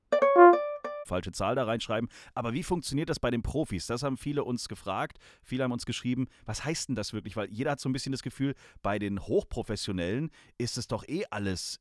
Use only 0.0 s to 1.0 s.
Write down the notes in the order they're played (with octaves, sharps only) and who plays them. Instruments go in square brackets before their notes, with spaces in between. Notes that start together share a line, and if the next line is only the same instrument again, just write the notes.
[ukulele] D5
C#5
[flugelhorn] F4
[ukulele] D5
D5